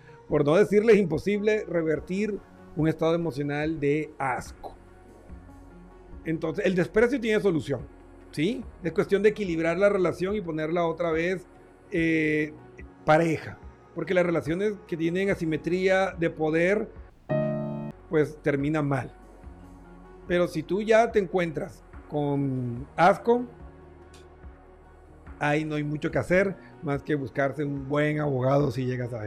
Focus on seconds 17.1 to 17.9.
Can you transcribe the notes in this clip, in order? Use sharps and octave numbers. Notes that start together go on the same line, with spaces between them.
D3 F3 A3 D#5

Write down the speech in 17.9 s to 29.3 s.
pues terminan mal. Pero si tú ya te encuentras con asco, ahí no hay mucho que hacer más que buscarse un buen abogado si llegas a